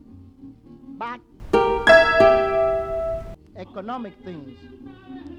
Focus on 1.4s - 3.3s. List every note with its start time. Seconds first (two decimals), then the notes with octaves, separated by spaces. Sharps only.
1.53 G4 A#4
1.87 A#4 E5 G#6
2.20 G4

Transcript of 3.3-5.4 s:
economic things.